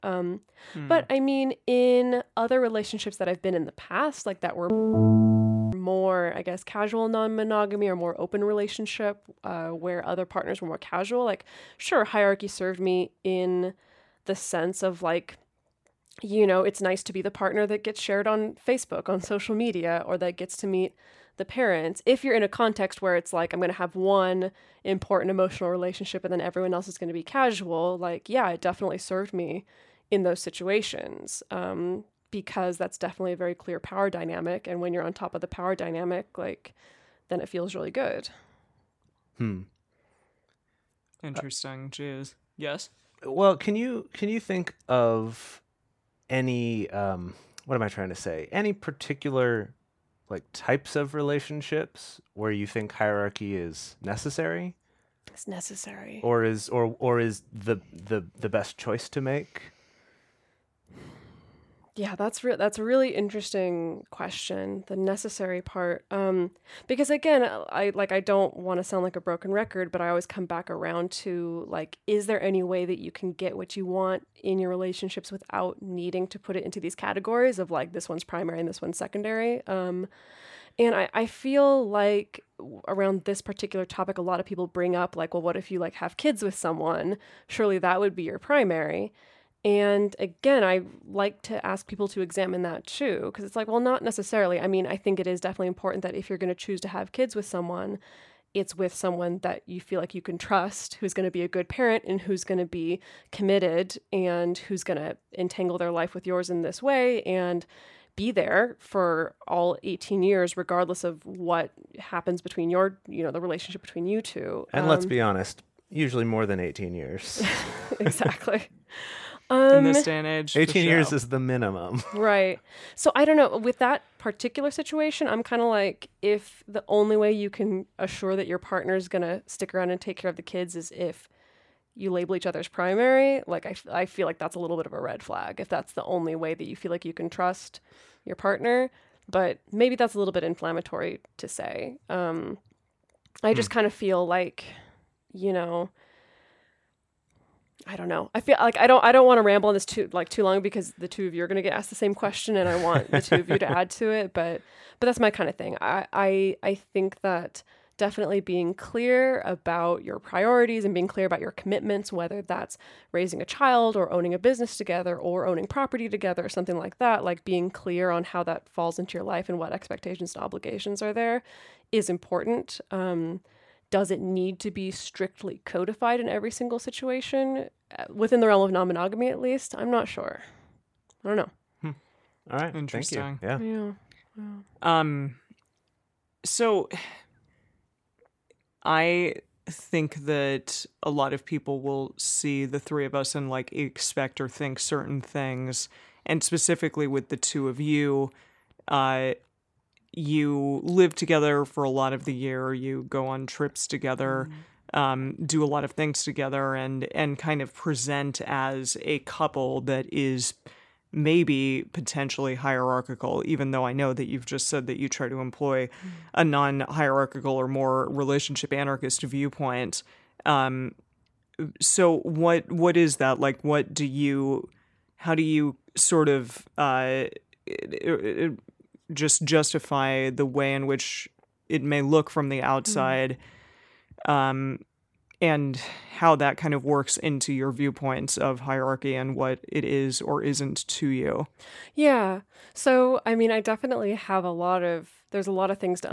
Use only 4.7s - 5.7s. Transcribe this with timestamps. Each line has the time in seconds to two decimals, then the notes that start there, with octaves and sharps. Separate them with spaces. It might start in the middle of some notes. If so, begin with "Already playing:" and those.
Already playing: A3
4.93 A2